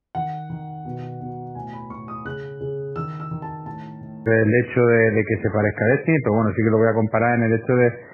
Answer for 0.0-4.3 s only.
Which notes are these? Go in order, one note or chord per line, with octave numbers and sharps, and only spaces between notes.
D#3 F#5
D#3
B2
B2
A2 G#5
B5
A2 C#6
D#6
C#3 F#6
C#3
D#3 E6
E6
D#3
A5
A2 A5
A2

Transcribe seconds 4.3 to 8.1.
el hecho de, de que se parezca a Destiny, pero bueno, sí que lo voy a comparar en el hecho de,